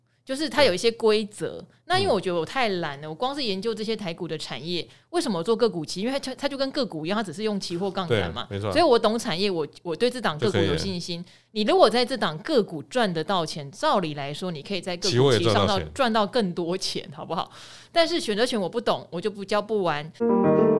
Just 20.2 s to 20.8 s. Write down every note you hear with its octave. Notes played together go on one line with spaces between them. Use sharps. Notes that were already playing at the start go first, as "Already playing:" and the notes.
Already playing: A#3
G3
D#3
A3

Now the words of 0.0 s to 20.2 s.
就是它有一些规则，那因为我觉得我太懒了，我光是研究这些台股的产业，为什么做个股期？因为它它就跟个股一样，它只是用期货杠杆嘛，没错。所以我懂产业，我我对这档个股有信心。你如果在这档个股赚得到钱，照理来说，你可以在个股期上到赚到更多钱，好不好？但是选择权我不懂，我就不交不玩。